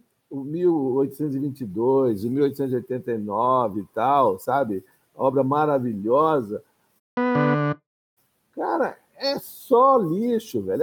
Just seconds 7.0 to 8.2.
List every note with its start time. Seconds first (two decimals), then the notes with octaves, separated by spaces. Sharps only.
7.17 B3
7.35 D3